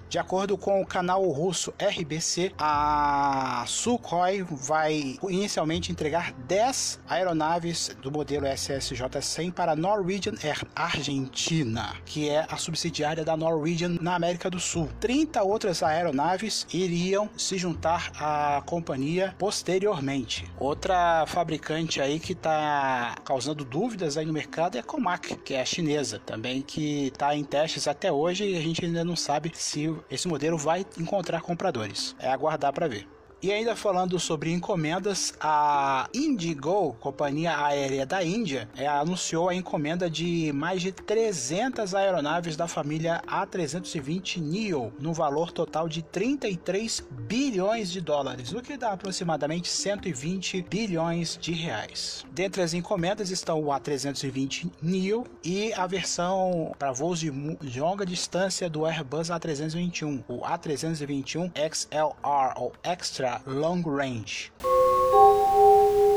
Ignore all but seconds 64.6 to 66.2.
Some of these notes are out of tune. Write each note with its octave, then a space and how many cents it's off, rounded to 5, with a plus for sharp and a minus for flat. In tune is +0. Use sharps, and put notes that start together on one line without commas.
F#4 +0 C5 -25 C#6 -25
G#4 -20 G5 +0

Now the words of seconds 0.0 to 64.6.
De acordo com o canal russo RBC, a Sukhoi vai inicialmente entregar 10 aeronaves do modelo SSJ-100 para Norwegian Air Argentina, que é a subsidiária da Norwegian na América do Sul. 30 outras aeronaves iriam se juntar à companhia posteriormente. Outra fabricante aí que está causando dúvidas aí no mercado é a Comac, que é a chinesa, também que está em testes até hoje e a gente ainda não sabe se esse modelo vai encontrar compradores. É aguardar para ver. E ainda falando sobre encomendas, a Indigo, companhia aérea da Índia, é, anunciou a encomenda de mais de 300 aeronaves da família A320 Neo, no valor total de 33 bilhões de dólares, o que dá aproximadamente 120 bilhões de reais. Dentre as encomendas estão o A320 Neo e a versão para voos de longa distância do Airbus A321, o A321 XLR ou Extra long range.